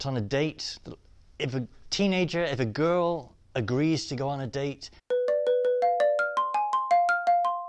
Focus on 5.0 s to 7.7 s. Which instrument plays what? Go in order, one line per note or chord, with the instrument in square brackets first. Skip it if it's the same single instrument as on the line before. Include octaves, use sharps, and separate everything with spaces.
[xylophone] B4
D5
B4
B4
F5
D5
F6
C6
G#5
C6
F5
F6
F5
C6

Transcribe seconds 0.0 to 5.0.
on a date, if a teenager, if a girl agrees to go on a date,